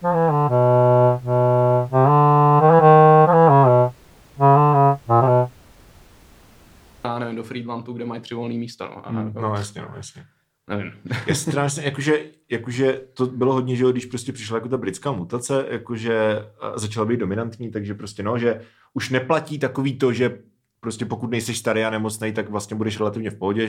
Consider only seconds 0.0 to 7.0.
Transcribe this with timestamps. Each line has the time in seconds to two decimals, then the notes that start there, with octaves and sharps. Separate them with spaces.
0.03 F3
0.13 E3
0.31 D3
0.49 B2
1.19 B2
1.90 C3
2.08 D3
2.61 D#3
2.71 E3
2.80 D#3
3.27 F3
3.32 E3
3.49 C#3
3.67 B2
4.39 C#3
4.56 D3
4.74 C#3
5.09 A#2
5.22 C3
5.27 B2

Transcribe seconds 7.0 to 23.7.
já nevím, do Friedlandu, kde mají tři volný místa, no. A, hmm. No jasně, no jasně. Nevím. Si strašně, jakože, jakože to bylo hodně, že když prostě přišla jako ta britská mutace, jakože začala být dominantní, takže prostě no, že už neplatí takový to, že prostě pokud nejsi starý a nemocný, tak vlastně budeš relativně v pohodě,